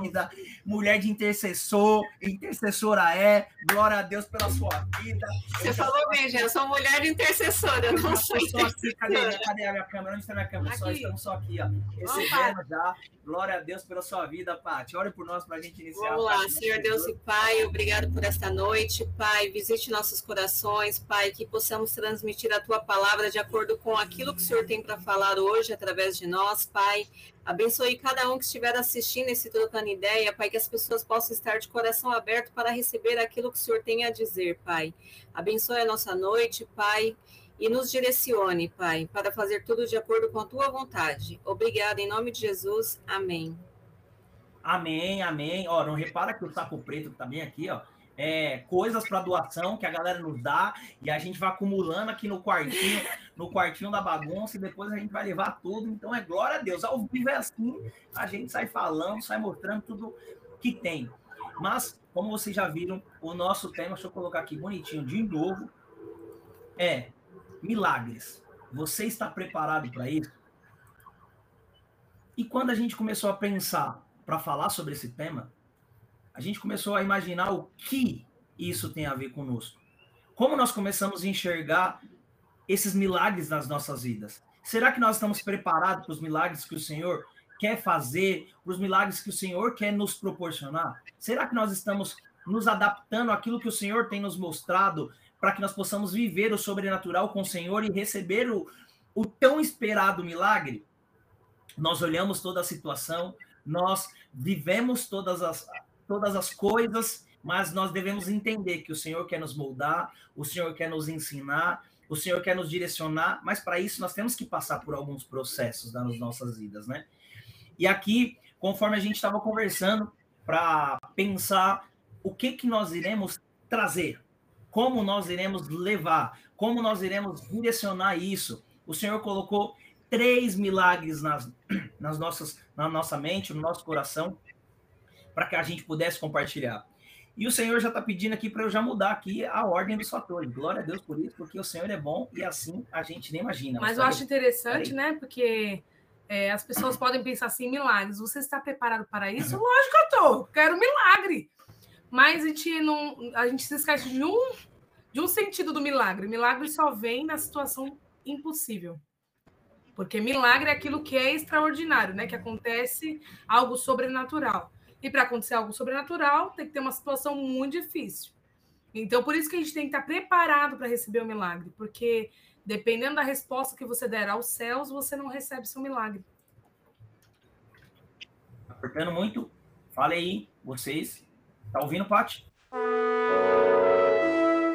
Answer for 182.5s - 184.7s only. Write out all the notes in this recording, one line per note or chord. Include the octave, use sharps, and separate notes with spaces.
B3 A4
F#2
E5
E4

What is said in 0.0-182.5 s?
vida. Mulher de intercessor, intercessora é, glória a Deus pela sua vida. Você eu falou bem, gente, eu sou mulher de intercessora, eu não sou só aqui, cadê, cadê a minha câmera? Onde está a minha câmera? Só, estamos só aqui, ó. Recebendo já. Glória a Deus pela sua vida, Paty. Ore por nós para a gente iniciar. Vamos lá, Senhor Deus e Pai, obrigado por esta noite. Pai, visite nossos corações, Pai, que possamos transmitir a tua palavra de acordo com aquilo que o Senhor tem para falar hoje através de nós, Pai. Abençoe cada um que estiver assistindo esse Trocando Ideia, Pai, que as pessoas possam estar de coração aberto para receber aquilo que o Senhor tem a dizer, Pai. Abençoe a nossa noite, Pai, e nos direcione, Pai, para fazer tudo de acordo com a tua vontade. Obrigada, em nome de Jesus. Amém. Amém, amém. Ó, não repara que o saco preto que tá bem aqui, ó é, coisas para doação que a galera nos dá e a gente vai acumulando aqui no quartinho, no quartinho da bagunça e depois a gente vai levar tudo. Então é glória a Deus. Ao vivo é assim, a gente sai falando, sai mostrando tudo que tem. Mas, como vocês já viram, o nosso tema, deixa eu colocar aqui bonitinho de novo, é milagres. Você está preparado para isso? E quando a gente começou a pensar para falar sobre esse tema, a gente começou a imaginar o que isso tem a ver conosco. Como nós começamos a enxergar esses milagres nas nossas vidas? Será que nós estamos preparados para os milagres que o Senhor quer fazer, para os milagres que o Senhor quer nos proporcionar? Será que nós estamos nos adaptando àquilo que o Senhor tem nos mostrado para que nós possamos viver o sobrenatural com o Senhor e receber o, o tão esperado milagre? Nós olhamos toda a situação, nós vivemos todas as, todas as coisas, mas nós devemos entender que o Senhor quer nos moldar, o Senhor quer nos ensinar, o Senhor quer nos direcionar, mas para isso nós temos que passar por alguns processos nas nossas vidas, né? E aqui, conforme a gente estava conversando, para pensar o que que nós iremos trazer, como nós iremos levar, como nós iremos direcionar isso. O Senhor colocou três milagres nas, nas nossas, na nossa mente, no nosso coração, para que a gente pudesse compartilhar. E o Senhor já está pedindo aqui para eu já mudar aqui a ordem dos fatores. Glória a Deus por isso, porque o Senhor é bom e assim a gente nem imagina. Mas, Mas eu acho interessante, né? Porque é, as pessoas podem pensar assim, milagres. Você está preparado para isso? Lógico que eu estou. Quero milagre. Mas a gente não, a gente se esquece de um, de um sentido do milagre. Milagre só vem na situação impossível. Porque milagre é aquilo que é extraordinário, né? Que acontece algo sobrenatural. E para acontecer algo sobrenatural, tem que ter uma situação muito difícil. Então, por isso que a gente tem que estar preparado para receber o milagre, porque dependendo da resposta que você der aos céus, você não recebe seu milagre. Apertando muito. Fale aí, vocês. Tá ouvindo, Paty?